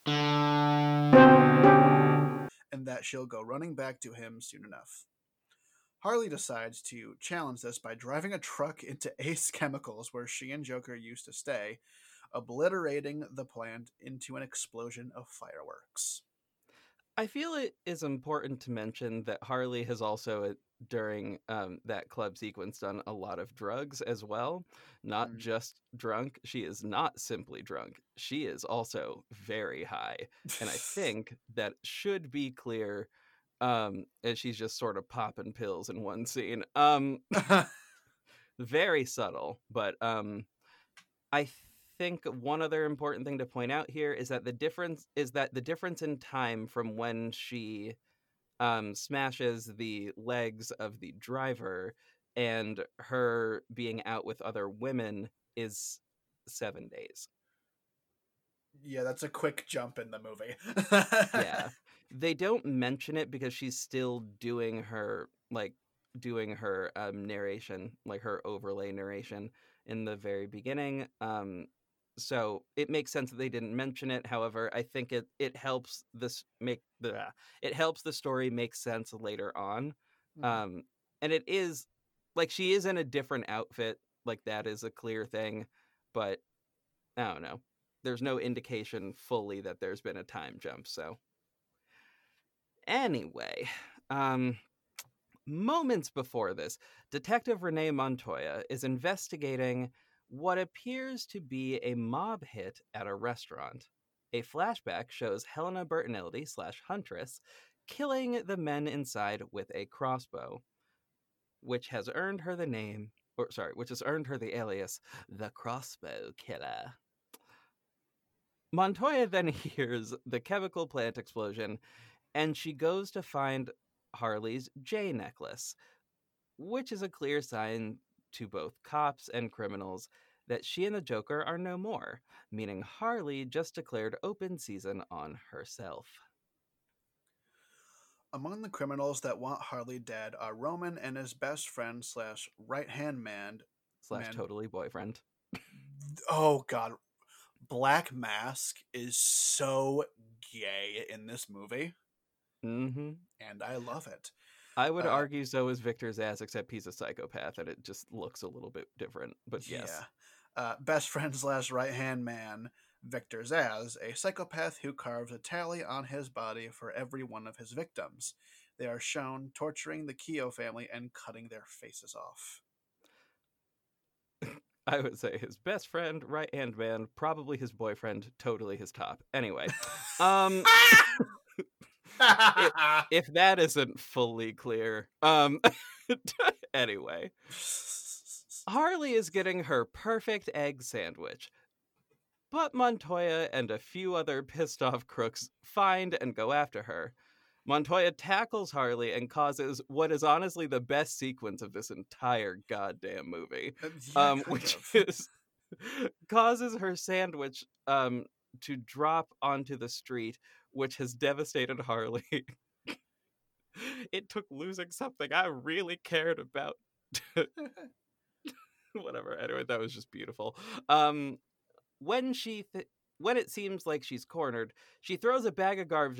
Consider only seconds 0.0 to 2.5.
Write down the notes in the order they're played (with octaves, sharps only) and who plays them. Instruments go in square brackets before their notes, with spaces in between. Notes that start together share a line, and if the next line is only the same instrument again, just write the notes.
[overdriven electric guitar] D3
[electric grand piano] B2 [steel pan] C4 C5
[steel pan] C#4 G4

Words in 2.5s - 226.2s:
and that she'll go running back to him soon enough. Harley decides to challenge this by driving a truck into Ace Chemicals, where she and Joker used to stay, obliterating the plant into an explosion of fireworks. I feel it is important to mention that Harley has also, uh, during um, that club sequence, done a lot of drugs as well. Not Mm. just drunk. She is not simply drunk. She is also very high. And I think that should be clear um, as she's just sort of popping pills in one scene. Um, very subtle, but um, I think one other important thing to point out here is that the difference is that the difference in time from when she um, smashes the legs of the driver and her being out with other women is seven days. yeah, that's a quick jump in the movie. yeah they don't mention it because she's still doing her like doing her um narration like her overlay narration in the very beginning um so it makes sense that they didn't mention it however i think it it helps this make the it helps the story make sense later on Mhm. um and it is like she is in a different outfit like that is a clear thing but i don't know there's no indication fully that there's been a time jump so Anyway, um, moments before this, Detective Renee Montoya is investigating what appears to be a mob hit at a restaurant. A flashback shows Helena Bertinelli slash Huntress killing the men inside with a crossbow, which has earned her the name, or sorry, which has earned her the alias, the Crossbow Killer. Montoya then hears the chemical plant explosion and she goes to find Harley's J necklace, which is a clear sign to both cops and criminals that she and the Joker are no more, meaning Harley just declared open season on herself. Among the criminals that want Harley dead are Roman and his best friend slash right hand man. Slash Man. totally boyfriend. Oh God, Black Mask is so gay in this movie, hmm and I love it. I would Uh, argue so is Victor Zsasz, except he's a psychopath and it just looks a little bit different. But yes. Yeah. Uh, best friend slash right hand man, Victor Zsasz, a psychopath who carves a tally on his body for every one of his victims. They are shown torturing the Keogh family and cutting their faces off. I would say his best friend, right hand man, probably his boyfriend, totally his top. Anyway, um, if that isn't fully clear, um, anyway, Harley is getting her perfect egg sandwich. But Montoya and a few other pissed off crooks find and go after her. Montoya tackles Harley and causes what is honestly the best sequence of this entire goddamn movie um, which is causes her sandwich um, to drop onto the street, which has devastated Harley. it took losing something I really cared about. Whatever. Anyway, that was just beautiful. Um, when she th- when it seems like she's cornered, she throws a bag of garbage